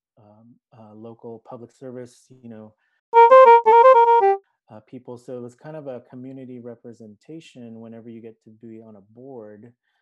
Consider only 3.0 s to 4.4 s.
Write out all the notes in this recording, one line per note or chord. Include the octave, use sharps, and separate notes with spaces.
A#4
C5
A#4
A4
A#4
C5
A#4
A#4
G4